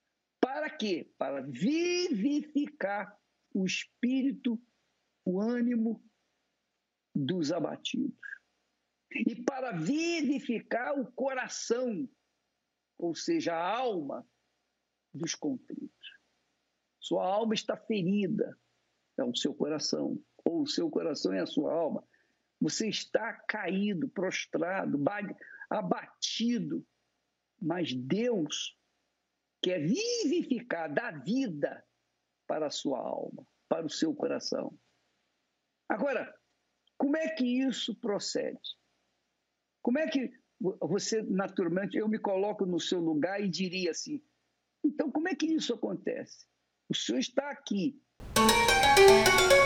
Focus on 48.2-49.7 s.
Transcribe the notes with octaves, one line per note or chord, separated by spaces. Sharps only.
A3
A#4
G5
C#4
G4
A3
F#4
F5
C#5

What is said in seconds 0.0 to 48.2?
Para quê? Para vivificar o espírito, o ânimo dos abatidos. E para vivificar o coração, ou seja, a alma dos contritos. Sua alma está ferida, é o seu coração, ou o seu coração é a sua alma. Você está caído, prostrado, abatido, mas Deus quer vivificar, dar vida para a sua alma, para o seu coração. Agora, como é que isso procede? Como é que você, naturalmente, eu me coloco no seu lugar e diria assim: então, como é que isso acontece? O senhor está aqui,